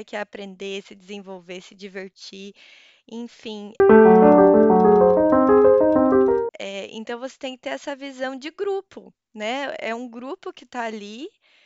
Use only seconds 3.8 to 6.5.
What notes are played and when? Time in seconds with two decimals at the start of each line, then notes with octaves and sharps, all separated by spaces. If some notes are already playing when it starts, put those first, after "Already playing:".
Already playing: G4
3.89 A3
4.05 F#3
4.22 D4
4.38 G4
4.54 A3
4.70 F#3
4.85 G#4
5.01 C5
5.17 D#4
5.32 C4
5.49 G#4
5.64 C5
5.81 D#4
5.96 C4
6.12 G4
6.28 A#4